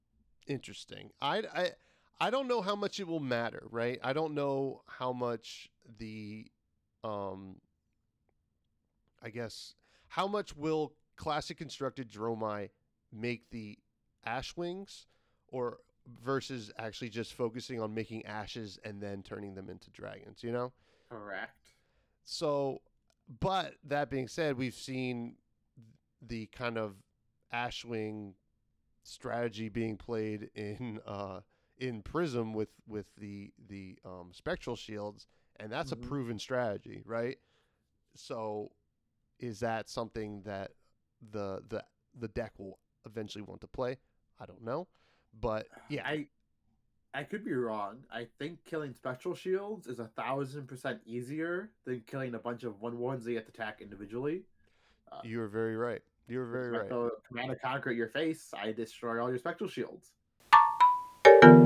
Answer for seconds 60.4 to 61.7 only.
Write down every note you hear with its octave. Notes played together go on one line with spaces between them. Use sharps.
A5 A#5 C#6 D6 A6
B5
G4 A4 A#4 C#5 D5 G#5
D3 E3 B3 F4 A#4 G#5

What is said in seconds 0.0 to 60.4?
interesting. I I I don't know how much it will matter, right? I don't know how much the um, I guess how much will classic constructed Dromai make the ash wings, or versus actually just focusing on making ashes and then turning them into dragons. You know. Correct. So, but that being said, we've seen the kind of Ashwing strategy being played in uh, in Prism with with the the um, spectral shields, and that's Mhm. a proven strategy, right? So, is that something that the the the deck will eventually want to play? I don't know, but yeah, I I could be wrong. I think killing spectral shields is a thousand percent easier than killing a bunch of one ones that you have to attack individually. you are very right. You are very right. command of conquer your face, I destroy all your spectral shields.